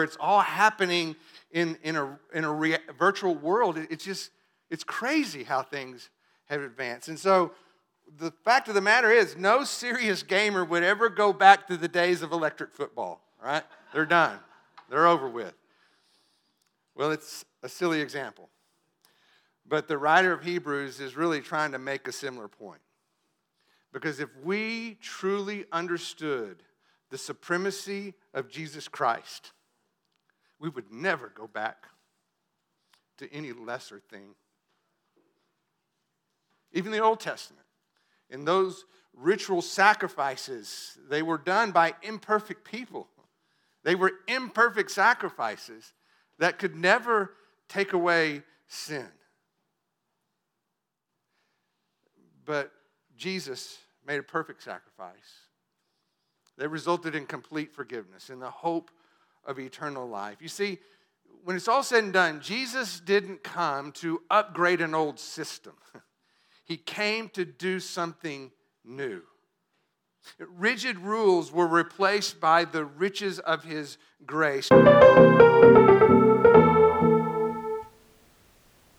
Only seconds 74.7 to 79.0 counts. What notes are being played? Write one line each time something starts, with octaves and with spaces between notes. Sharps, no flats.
C3 E3 A#3 C5
D5
C5
C3 E3 A#3 C5
A#4
C3 G3 A#3 A#4
A4
G4
A4
C3 G3 A#3
A#4
E2 E3 A#3 A4
E3 A#3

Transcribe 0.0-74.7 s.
it's all happening in, in a, in a rea- virtual world. It's just, it's crazy how things have advanced. And so the fact of the matter is, no serious gamer would ever go back to the days of electric football, right? They're done, they're over with. Well, it's a silly example. But the writer of Hebrews is really trying to make a similar point. Because if we truly understood the supremacy of Jesus Christ, we would never go back to any lesser thing. Even the Old Testament, in those ritual sacrifices, they were done by imperfect people. They were imperfect sacrifices that could never take away sin. But Jesus made a perfect sacrifice that resulted in complete forgiveness and the hope of eternal life. You see, when it's all said and done, Jesus didn't come to upgrade an old system, He came to do something new. Rigid rules were replaced by the riches of His grace,